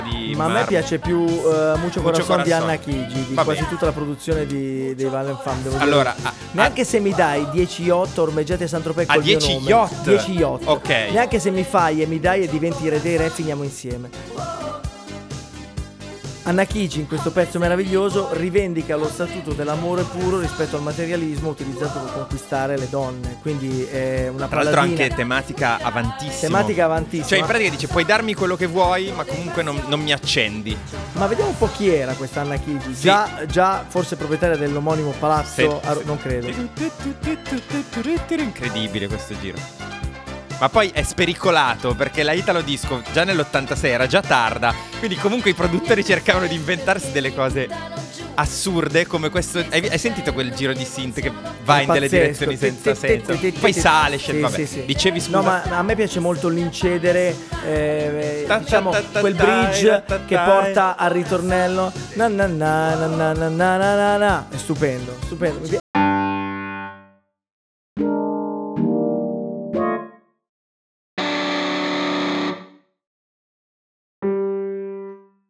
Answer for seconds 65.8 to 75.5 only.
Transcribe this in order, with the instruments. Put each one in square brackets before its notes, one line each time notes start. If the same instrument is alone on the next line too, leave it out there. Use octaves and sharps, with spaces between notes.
[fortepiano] G2
[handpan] G#3 D4 A#4
D#3 E3 G3 A#3
A3 F4 C#5 D#5
[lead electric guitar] F#3 D4
[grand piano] G3